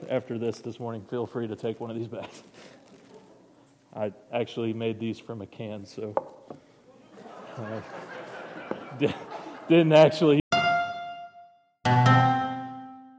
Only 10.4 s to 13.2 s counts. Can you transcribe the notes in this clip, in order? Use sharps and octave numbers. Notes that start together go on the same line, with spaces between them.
F5
B2
C4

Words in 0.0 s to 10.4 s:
after this this morning, feel free to take one of these bags. I actually made these from a can, so uh, didn't actually